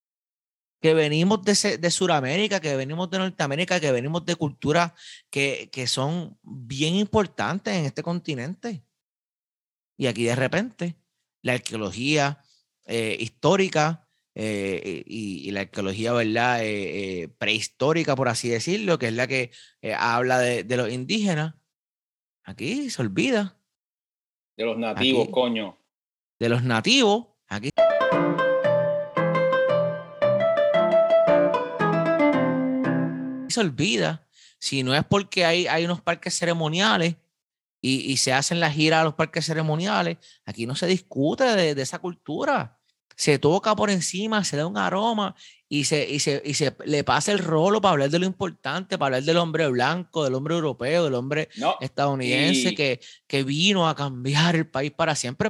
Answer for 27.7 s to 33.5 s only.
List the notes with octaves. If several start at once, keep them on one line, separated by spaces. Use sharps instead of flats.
E5
D5
C5
E2 D3 F3 B4
C5
E2 B2 D5
G#2 E3 C5
C5
C5
E2 B2 D5
C2 B2 D5
E5
D5
G#2 F3 E5
E5
E5
F2 D3 F3 D5
B4
G#2 E3 G#4
E4
E4
D4
E2 B2 C4
E2 C3 E3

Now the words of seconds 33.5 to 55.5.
se olvida. Si no es porque hay, hay unos parques ceremoniales y, y, se hacen las giras a los parques ceremoniales, aquí no se discute de, de esa cultura. se toca por encima, se da un aroma y se, y se, y se le pasa el rolo para hablar de lo importante, para hablar del hombre blanco, del hombre europeo, del hombre estadounidense que, que vino a cambiar el país para siempre,